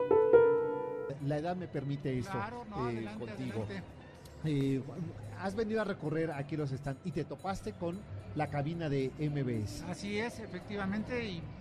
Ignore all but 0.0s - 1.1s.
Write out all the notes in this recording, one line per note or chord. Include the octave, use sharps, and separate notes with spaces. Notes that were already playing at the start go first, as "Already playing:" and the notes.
Already playing: B4
A4
A#4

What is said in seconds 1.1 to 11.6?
la edad me permite eso claro, no, adelante, contigo. has venido a recorrer aquí los stands y te topaste con la cabina de MBS. Así es, efectivamente, y